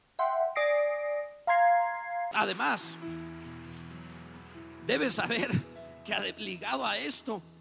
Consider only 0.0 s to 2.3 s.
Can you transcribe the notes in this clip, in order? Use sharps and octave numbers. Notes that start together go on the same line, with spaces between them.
E5 F#5 G5 C6
D5 G#5 D#6 A#6 C7 D7
F5 A#5 C6 G#6 C7